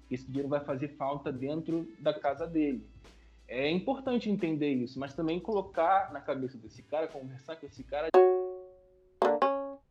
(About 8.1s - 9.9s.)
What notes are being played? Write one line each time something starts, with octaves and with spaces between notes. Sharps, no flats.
F#4 C#5
D3 A#3
C#4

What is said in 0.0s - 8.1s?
Esse dinheiro vai fazer falta dentro da casa dele. É importante entender isso, mas também colocar na cabeça desse cara, conversar com esse cara